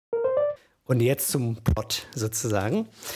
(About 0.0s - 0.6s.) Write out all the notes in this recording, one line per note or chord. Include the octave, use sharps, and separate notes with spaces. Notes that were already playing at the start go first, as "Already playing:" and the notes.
A#4
C5
D5